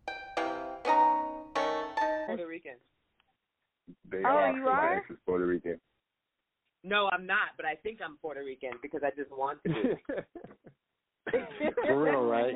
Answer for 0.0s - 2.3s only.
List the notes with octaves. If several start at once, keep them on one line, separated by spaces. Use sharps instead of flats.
G5
C3 E3 F5 G5
B3 C#4 D#4 A#5
D#3 A3 C#4 C#5
D#4 A5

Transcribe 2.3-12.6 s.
Puerto Rican. They Oh, are you are? fast Puerto Rican. No, I'm not, but I think I'm Puerto Rican because I just want to be. For real, right?